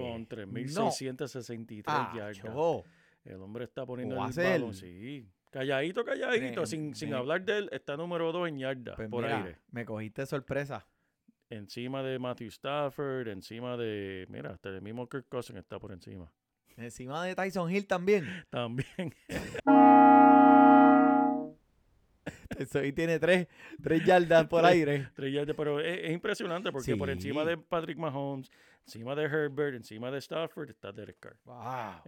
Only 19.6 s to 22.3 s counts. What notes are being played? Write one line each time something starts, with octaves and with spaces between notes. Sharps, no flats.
D#3 B3 C#4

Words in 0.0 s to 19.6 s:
Con 3.663 Ah, yardas. El hombre está poniendo ¿Cómo el balón, sí. Calladito, calladito, sin, sin hablar de él, está número dos en yardas Pues por mira, aire. me cogiste sorpresa. Encima de Matthew Stafford, encima de, mira, hasta el mismo Kirk Cousins está por encima. Encima de Tyson Hill también. También.